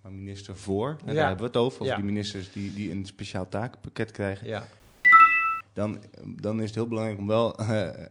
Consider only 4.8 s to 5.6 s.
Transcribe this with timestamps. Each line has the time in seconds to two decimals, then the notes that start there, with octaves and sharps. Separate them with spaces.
5.05 B6
5.12 E6
5.20 E7